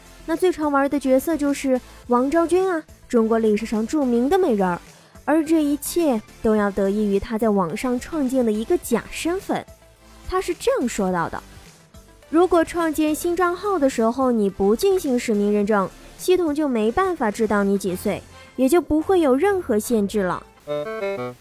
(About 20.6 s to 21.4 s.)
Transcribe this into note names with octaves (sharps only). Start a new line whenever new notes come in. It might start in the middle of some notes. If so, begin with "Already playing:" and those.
D3
A3
G3
B2